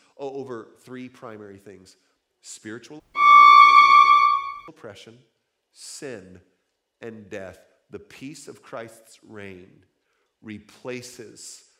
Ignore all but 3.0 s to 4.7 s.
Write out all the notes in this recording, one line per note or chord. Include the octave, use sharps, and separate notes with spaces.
C#6 D6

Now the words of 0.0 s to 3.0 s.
over three primary things spiritual